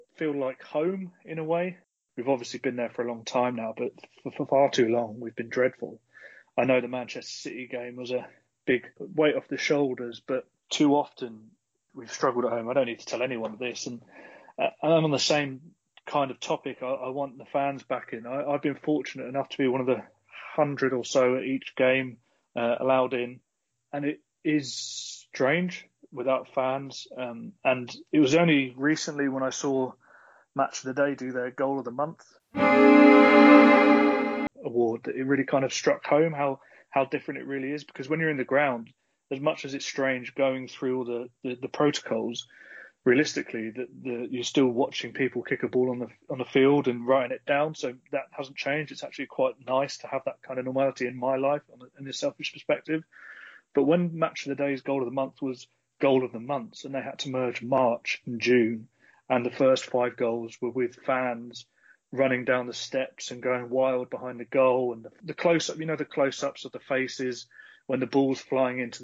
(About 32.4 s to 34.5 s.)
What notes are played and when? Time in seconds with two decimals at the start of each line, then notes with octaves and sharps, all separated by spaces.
32.58 A#3 C4 D4 G#4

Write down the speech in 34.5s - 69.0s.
award that it really kind of struck home how how different it really is. Because when you're in the ground, as much as it's strange going through all the, the, the protocols, realistically that you're still watching people kick a ball on the on the field and writing it down. So that hasn't changed. It's actually quite nice to have that kind of normality in my life on a, in a selfish perspective. But when match of the day's goal of the month was goal of the month, and they had to merge March and June, and the first five goals were with fans running down the steps and going wild behind the goal, and the, the close up, you know, the close ups of the faces when the ball's flying into